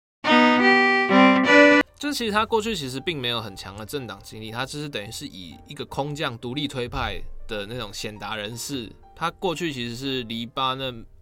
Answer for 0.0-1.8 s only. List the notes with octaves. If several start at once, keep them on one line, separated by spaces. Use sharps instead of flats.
B3 D#4
G4
G3 C4
D4 B4 D5